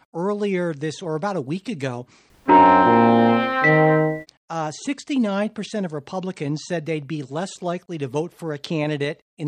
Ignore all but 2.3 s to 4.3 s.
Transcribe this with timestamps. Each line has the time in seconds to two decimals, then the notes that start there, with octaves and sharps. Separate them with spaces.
2.48 F#2 C4 D4 F#4 A#5
2.85 A#2
3.64 D#3 B6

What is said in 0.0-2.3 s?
earlier this, or about a week ago.